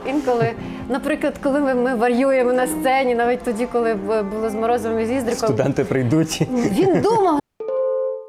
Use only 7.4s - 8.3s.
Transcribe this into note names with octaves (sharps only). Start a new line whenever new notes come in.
A4
C5
A4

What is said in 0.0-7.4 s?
інколи, наприклад, коли ми, ми варюємо на сцені, навіть тоді, коли б- були з Морозовим і Зіздриком, Студенти прийдуть. він думав,